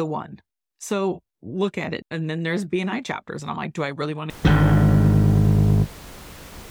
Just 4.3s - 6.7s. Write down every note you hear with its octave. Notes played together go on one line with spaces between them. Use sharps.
G#1 G#2 D3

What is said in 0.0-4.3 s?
one. So look at it. And then there's BNI chapters. And I'm like, do I really want